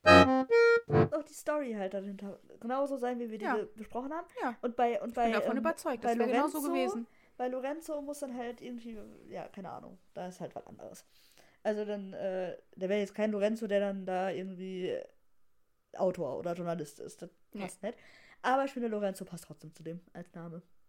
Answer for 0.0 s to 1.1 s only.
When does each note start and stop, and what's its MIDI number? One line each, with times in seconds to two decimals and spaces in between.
0.07 0.22 42
0.07 0.22 53
0.07 0.22 75
0.07 0.22 80
0.07 0.22 88
0.07 0.22 91
0.25 0.41 60
0.51 0.76 70
0.90 1.02 40
0.90 1.02 43
0.90 1.02 46
0.90 1.02 50